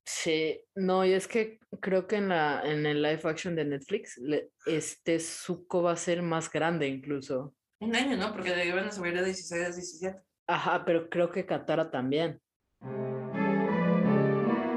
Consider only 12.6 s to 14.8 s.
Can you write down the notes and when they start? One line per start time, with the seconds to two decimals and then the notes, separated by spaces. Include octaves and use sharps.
12.83 C3 G#3 A3
13.33 E3 G3 C#4 G#4 A4
13.66 F3 G#3 A#3 B4 D5
14.02 C#3 G#3 G4 A4 D5
14.44 A#3 B3 E4 F#4